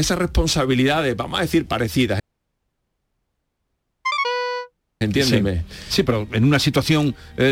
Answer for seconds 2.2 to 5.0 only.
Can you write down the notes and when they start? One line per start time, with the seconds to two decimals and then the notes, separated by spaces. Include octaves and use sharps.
4.06 C6
4.12 D6
4.19 C#6
4.25 B4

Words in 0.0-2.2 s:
esas responsabilidades, vamos a decir parecidas,